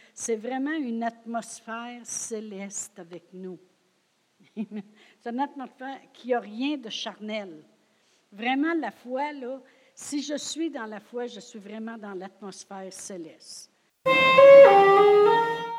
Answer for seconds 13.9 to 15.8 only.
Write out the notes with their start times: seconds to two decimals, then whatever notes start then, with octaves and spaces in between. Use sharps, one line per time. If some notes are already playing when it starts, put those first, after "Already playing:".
14.08 C5
14.37 C#5
14.67 G4
14.97 G#4
15.26 A#4